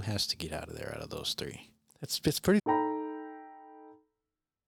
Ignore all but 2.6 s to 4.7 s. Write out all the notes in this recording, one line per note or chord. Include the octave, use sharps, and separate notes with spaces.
D#4 A4 G5 A#5 B5